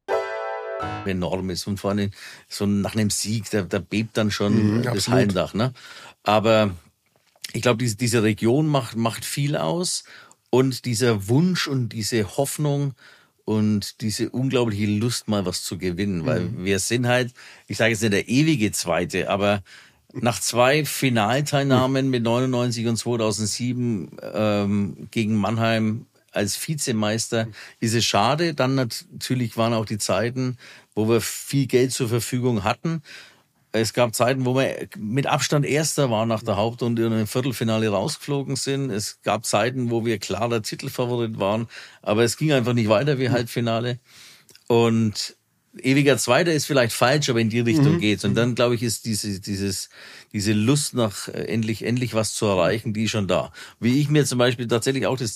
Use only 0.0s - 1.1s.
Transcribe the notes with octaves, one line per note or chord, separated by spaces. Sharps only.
G4 A4 B4 C#5 E5
G#1 F#5 E6